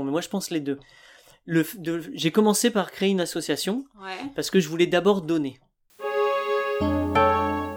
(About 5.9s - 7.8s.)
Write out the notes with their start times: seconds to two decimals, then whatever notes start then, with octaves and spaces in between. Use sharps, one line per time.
6.02 G#4 C#5
6.80 F2 G#3 D4
7.15 A4 C#5 G5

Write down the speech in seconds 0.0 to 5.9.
Mais moi je pense les deux le, j'ai commencé par créer une association parce que je voulais d'abord donner.